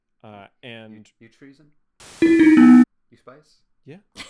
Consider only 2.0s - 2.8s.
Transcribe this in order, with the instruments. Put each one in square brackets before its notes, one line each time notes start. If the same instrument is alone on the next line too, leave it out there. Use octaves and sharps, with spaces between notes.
[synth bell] E4
D#4
B3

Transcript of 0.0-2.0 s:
uh, and you, you treason,